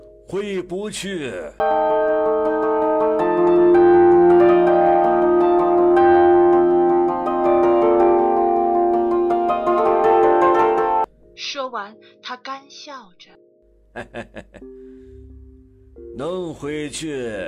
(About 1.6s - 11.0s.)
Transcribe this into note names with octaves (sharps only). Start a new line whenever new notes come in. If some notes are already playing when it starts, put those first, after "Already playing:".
Already playing: A3 D#5 G5
D#4
A3
D#4
A3
D#4
A3
D#4
A3
F3 A5
F3
A5
A#3
D#4 G5
F3
F3
A#3 F5
D5
D#4 D#5
F3 G5
F3
A#3
D#4
F3 A5
F3
C4
F4 G5
F3
F3
C4
F4
F3
F3
C4 D#5
F4 D5
F4 A#4
A#3 A4
F4 G4
A#3
F4
A#3
F4
A#3
F4
A#3 F5
F4 D#5
A#3 F4
A4
A3 G4
A3 A4
D4 C5
F4 C5
A3 A4 A#4
A3 A4